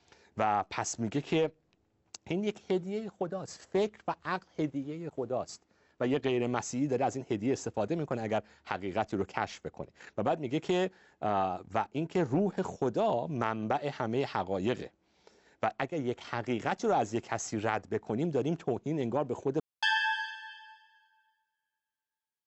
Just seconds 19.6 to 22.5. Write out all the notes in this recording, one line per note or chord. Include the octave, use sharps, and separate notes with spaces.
A5 G6 G#6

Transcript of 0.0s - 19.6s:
و پس میگه که این یک هدیه خداست. فکر و عقل هدیه خداست. و یه غیر مسیحی داره از این هدیه استفاده می‌کنه اگر حقیقتی رو کشف بکنه. و بعد میگه که و اینکه روح خدا منبع همه حقایقه. و اگر یک حقیقتی رو از یک کسی رد بکنیم داریم توهین انگار به خود